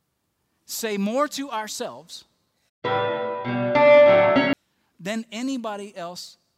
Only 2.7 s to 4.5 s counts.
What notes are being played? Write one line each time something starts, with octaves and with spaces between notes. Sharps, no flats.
A2 G3 B4
B2 G3
D4
A2 F#3 A3
C#4